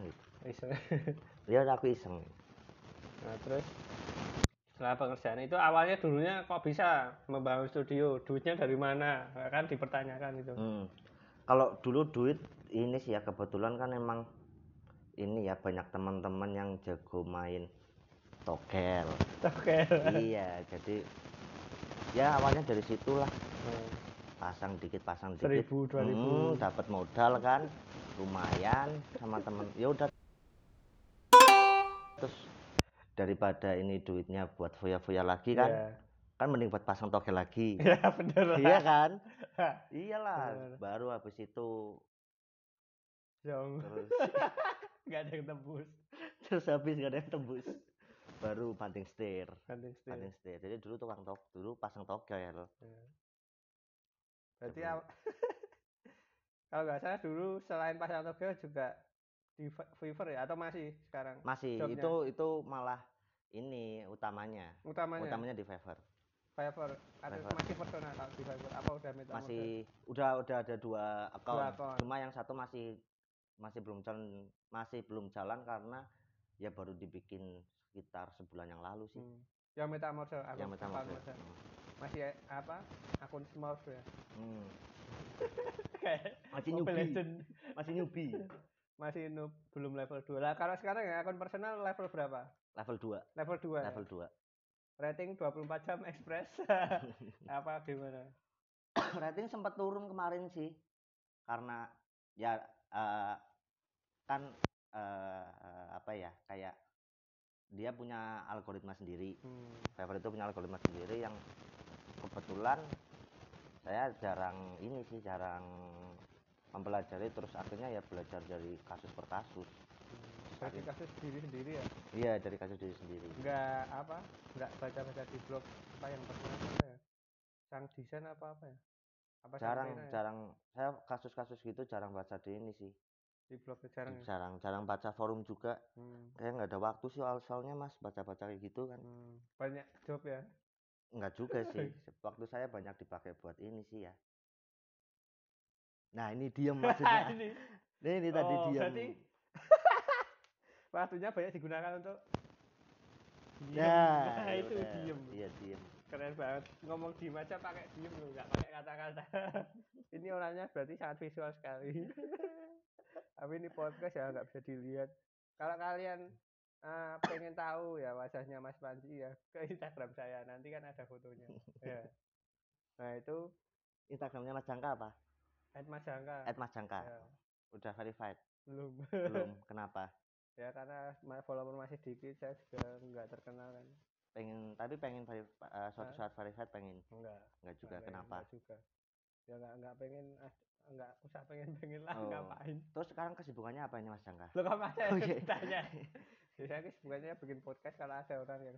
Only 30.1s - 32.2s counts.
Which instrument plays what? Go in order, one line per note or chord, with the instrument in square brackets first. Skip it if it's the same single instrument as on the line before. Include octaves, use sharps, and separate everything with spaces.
[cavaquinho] B4
C5
G4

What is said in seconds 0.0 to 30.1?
gitu. Bisa. Ya udah aku iseng. Nah, terus setelah pengerjaan itu awalnya dulunya kok bisa membangun studio? Duitnya dari mana? Kan dipertanyakan itu. Hmm. Kalau dulu duit ini sih ya kebetulan kan emang ini ya banyak teman-teman yang jago main togel. Oke. iya, jadi ya awalnya dari situlah Hmm. pasang dikit pasang dikit. Seribu, dua ribu. Hmm, dapat modal kan lumayan sama temen. Ya udah